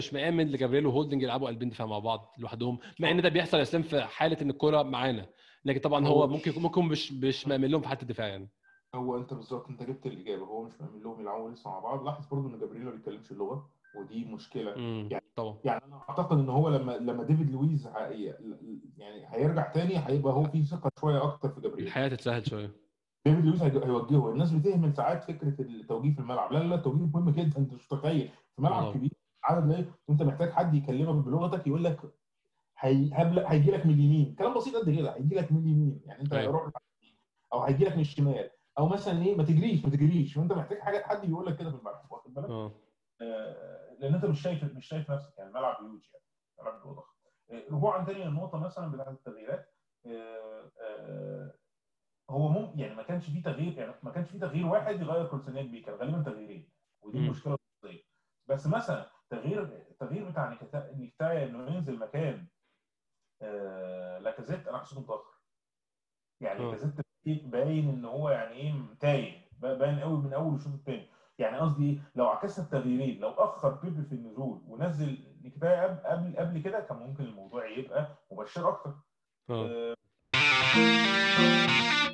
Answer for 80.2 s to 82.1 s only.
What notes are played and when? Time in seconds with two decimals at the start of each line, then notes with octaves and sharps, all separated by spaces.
80.34 C3
80.40 D3
80.51 C3
80.63 C3
80.72 E3 A3 A#3 E4 A#4
81.05 G3
81.36 E3 A#3 F4 C5
81.68 C3
81.80 A#3
81.90 D4